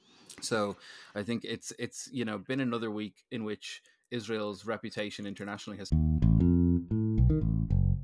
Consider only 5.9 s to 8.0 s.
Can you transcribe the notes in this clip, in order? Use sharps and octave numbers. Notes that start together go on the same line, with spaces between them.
D#2
A1
F2
A2
B1
D#3
A1
F#1